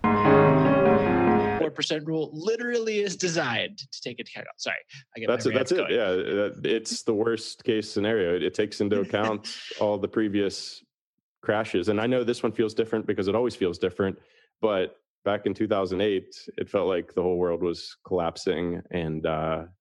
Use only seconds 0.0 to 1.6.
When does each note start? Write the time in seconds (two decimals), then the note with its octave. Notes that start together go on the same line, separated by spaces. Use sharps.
0.04 G#2 C6
0.25 D#3 G#3 C#4
0.45 C3
0.65 G3 C#4
0.85 G#2
1.06 F3 C4
1.27 G#2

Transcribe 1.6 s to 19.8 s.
four percent rule literally is designed to take into account. Sorry, I get That's it. That's rants it. Yeah, it's the worst case scenario. It, it takes into account all the previous crashes, and I know this one feels different because it always feels different. But back in 2008, it felt like the whole world was collapsing, and uh,